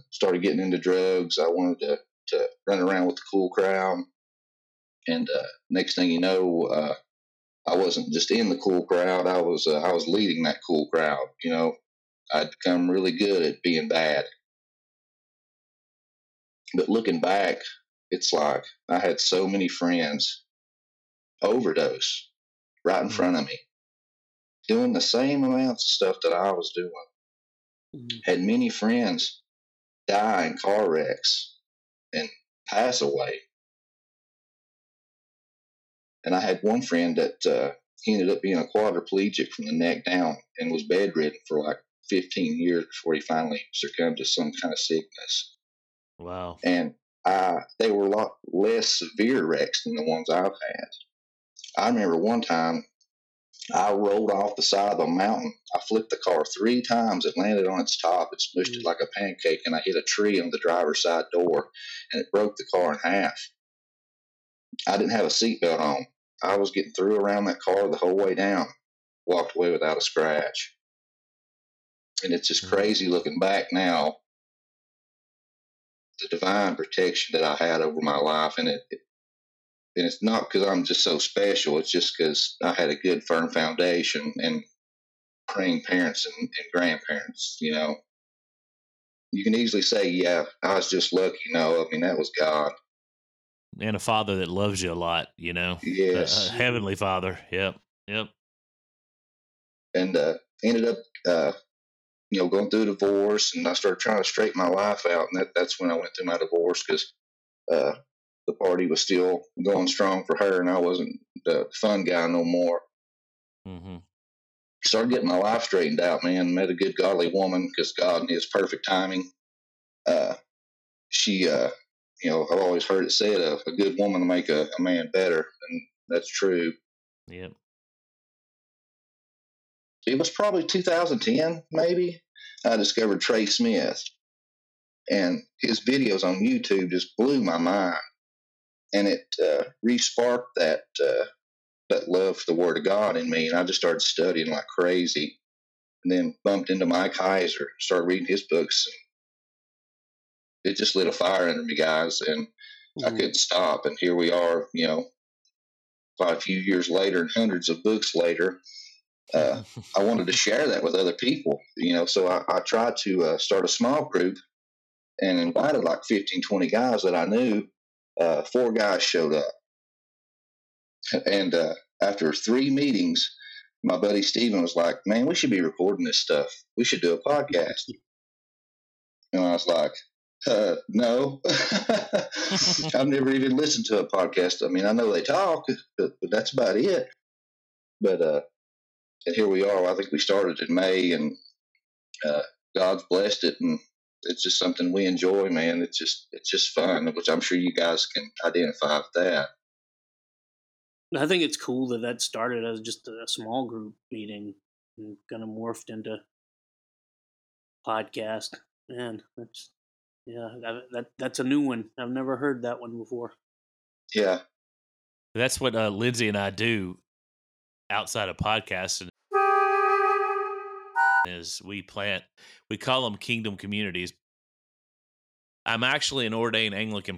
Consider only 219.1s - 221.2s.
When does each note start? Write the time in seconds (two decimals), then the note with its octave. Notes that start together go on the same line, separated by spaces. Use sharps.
219.31 G4 G#4
220.95 G5 A#5 B5 F#6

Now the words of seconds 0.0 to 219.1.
started getting into drugs. I wanted to, to run around with the cool crowd. And uh, next thing you know, uh, I wasn't just in the cool crowd. I was uh, I was leading that cool crowd. You know, I'd become really good at being bad. But looking back, it's like I had so many friends overdose right in mm-hmm. front of me, doing the same amounts of stuff that I was doing. Mm-hmm. Had many friends die in car wrecks and pass away. And I had one friend that uh, he ended up being a quadriplegic from the neck down and was bedridden for like 15 years before he finally succumbed to some kind of sickness. Wow. And uh, they were a lot less severe wrecks than the ones I've had. I remember one time I rolled off the side of a mountain. I flipped the car three times. It landed on its top. It smushed it like a pancake, and I hit a tree on the driver's side door, and it broke the car in half. I didn't have a seatbelt on. I was getting through around that car the whole way down. Walked away without a scratch. And it's just mm. crazy looking back now the divine protection that I had over my life, and it, it and it's not because I'm just so special. It's just because I had a good, firm foundation and praying parents and, and grandparents. You know, you can easily say, "Yeah, I was just lucky." No, I mean that was God and a father that loves you a lot. You know, yes, a, a heavenly Father. Yep, yep. And uh, ended up, uh, you know, going through a divorce, and I started trying to straighten my life out, and that, that's when I went through my divorce because uh, the party was still going strong for her, and I wasn't the fun guy no more. Mm-hmm. Started getting my life straightened out, man. Met a good, godly woman because God, in His perfect timing, uh, she uh, you know, I've always heard it said a, a good woman will make a, a, man better, and that's true. Yep. It was probably 2010, maybe. I discovered Trey Smith, and his videos on YouTube just blew my mind, and it uh, re-sparked that uh, that love for the Word of God in me, and I just started studying like crazy, and then bumped into Mike Heiser, started reading his books, it just lit a fire under me, guys, and mm-hmm. I couldn't stop. And here we are, you know, quite a few years later and hundreds of books later. Uh, I wanted to share that with other people, you know, so I, I tried to uh, start a small group and invited like 15, 20 guys that I knew. Uh, four guys showed up. And uh, after three meetings, my buddy Steven was like, Man, we should be recording this stuff. We should do a podcast. And I was like, uh, no, I've never even listened to a podcast. I mean, I know they talk, but, but that's about it. But uh, and here we are. I think we started in May, and uh, God's blessed it, and it's just something we enjoy, man. It's just it's just fun, which I'm sure you guys can identify with that. I think it's cool that that started as just a small group meeting and kind of morphed into podcast. Man, that's yeah, that, that that's a new one. I've never heard that one before. Yeah, that's what uh, Lindsay and I do outside of podcasting.